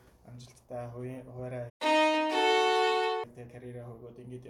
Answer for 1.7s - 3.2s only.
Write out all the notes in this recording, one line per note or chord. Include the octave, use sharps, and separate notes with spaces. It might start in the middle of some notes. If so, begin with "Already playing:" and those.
D#4
F#4 A4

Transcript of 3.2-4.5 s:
гэдэг карьераа хөгөөд ингээд